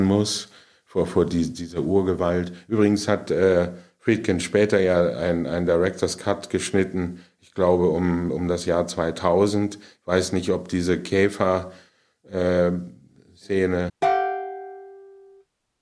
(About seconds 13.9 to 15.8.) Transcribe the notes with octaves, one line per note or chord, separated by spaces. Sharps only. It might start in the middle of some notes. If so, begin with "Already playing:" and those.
G4 F5 F#5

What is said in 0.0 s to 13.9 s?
muss vor, vor die, dieser Urgewalt. Übrigens hat äh, Friedkin später ja ein, ein Director's Cut geschnitten, ich glaube um, um das Jahr 2000. Ich weiß nicht, ob diese Käfer äh, Szene.